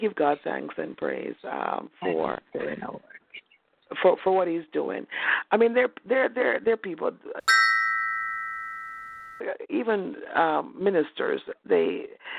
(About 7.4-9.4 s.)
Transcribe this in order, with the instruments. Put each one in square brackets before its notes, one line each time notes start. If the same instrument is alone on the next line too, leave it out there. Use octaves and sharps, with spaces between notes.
[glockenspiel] E6 G6 A#6 B6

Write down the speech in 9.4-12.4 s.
even um, ministers. They